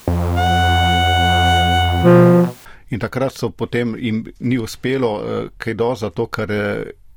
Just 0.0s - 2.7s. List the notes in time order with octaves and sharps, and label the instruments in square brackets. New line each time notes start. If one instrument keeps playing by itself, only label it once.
[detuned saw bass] F2
[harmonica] F#5
[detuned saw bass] B2 [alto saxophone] F3